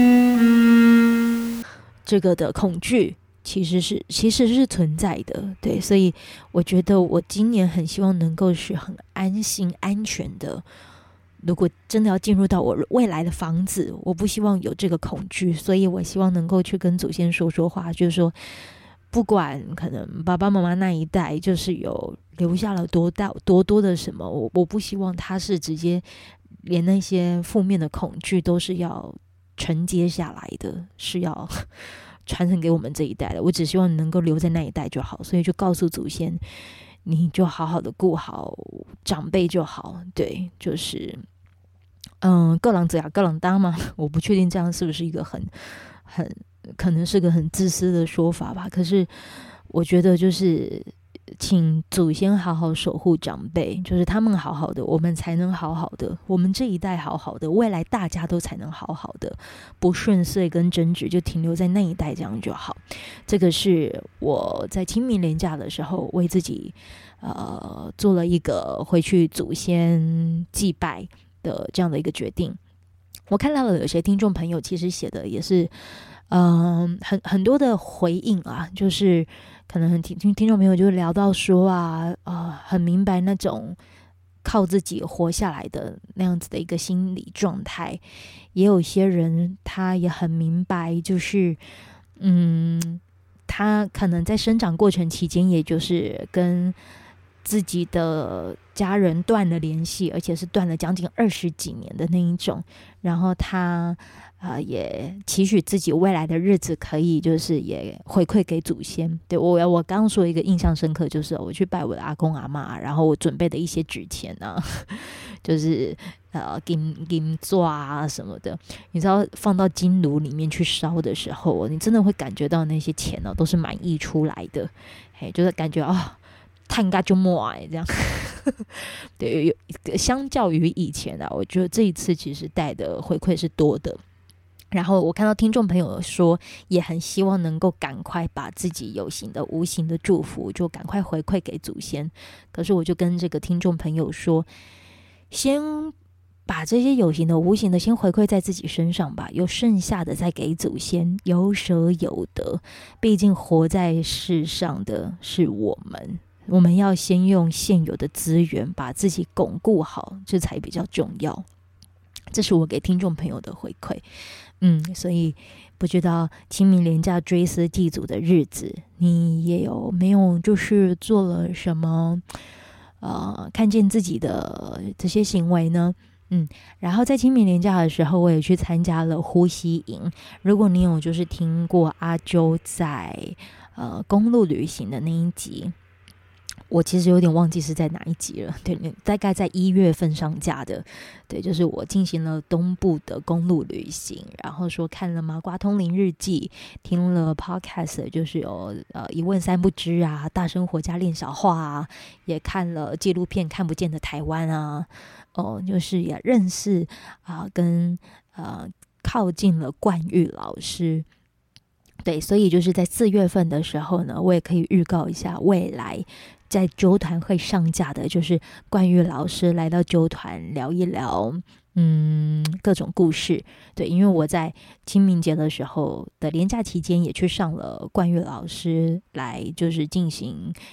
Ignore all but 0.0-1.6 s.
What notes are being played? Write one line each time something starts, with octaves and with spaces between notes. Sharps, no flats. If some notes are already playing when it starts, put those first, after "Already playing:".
Already playing: B3
A#3